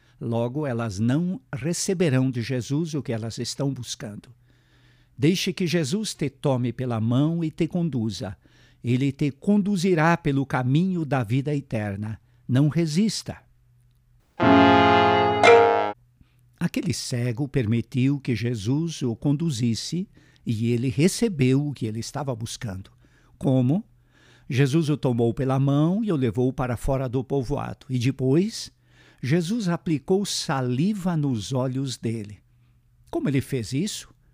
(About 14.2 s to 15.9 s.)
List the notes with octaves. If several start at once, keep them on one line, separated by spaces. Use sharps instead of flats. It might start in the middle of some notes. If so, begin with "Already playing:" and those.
F#2 A2 F3 E4 G#4
G#2 A#4 E5 F5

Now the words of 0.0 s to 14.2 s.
Logo, elas não receberão de Jesus o que elas estão buscando. Deixe que Jesus te tome pela mão e te conduza. Ele te conduzirá pelo caminho da vida eterna. Não resista.